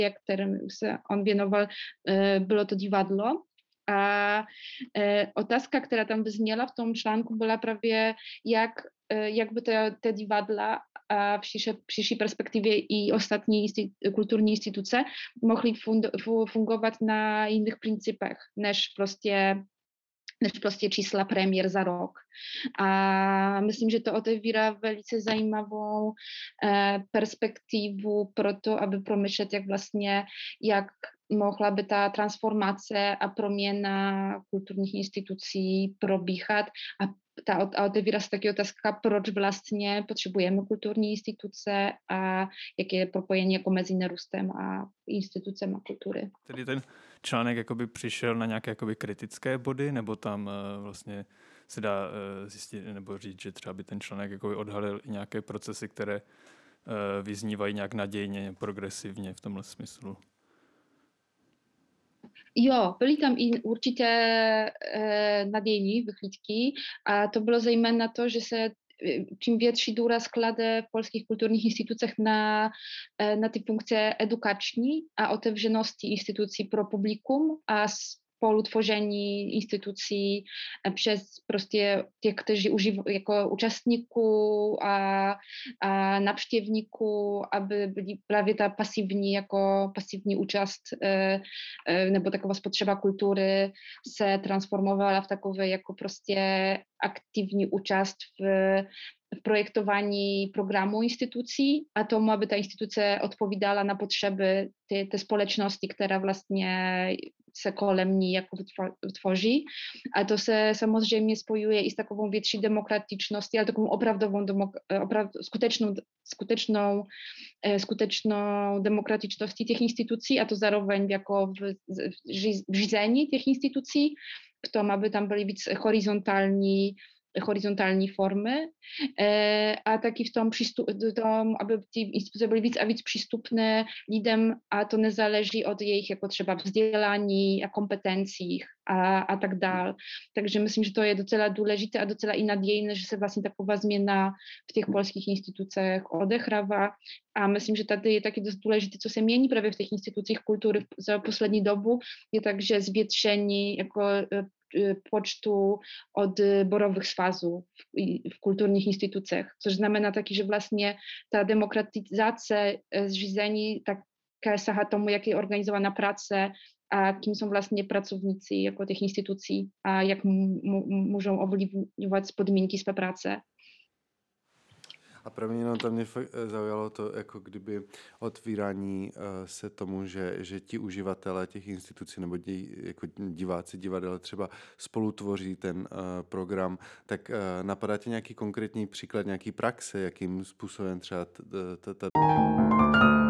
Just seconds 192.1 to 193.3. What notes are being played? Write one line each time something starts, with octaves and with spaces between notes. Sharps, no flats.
D#3 A#5
G#5
G5
D2 G#5
D2
C6
D2 D6
F6
D2 D#6